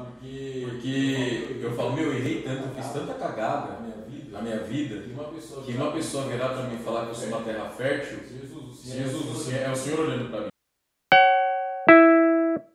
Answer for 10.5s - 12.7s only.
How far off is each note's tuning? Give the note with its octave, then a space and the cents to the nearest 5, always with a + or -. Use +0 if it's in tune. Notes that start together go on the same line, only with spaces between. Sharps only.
C#5 -15 F#5 +35
E4 +0 E5 +0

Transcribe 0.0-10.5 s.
Porque, Porque eu falo, meu, eu errei tanto, eu fiz tanta na cagada minha vida, na minha vida, que uma pessoa, que uma pessoa virar pra mim e falar que eu sou uma terra fértil, Jesus, o se Senhor, Senhor, é o Senhor olhando pra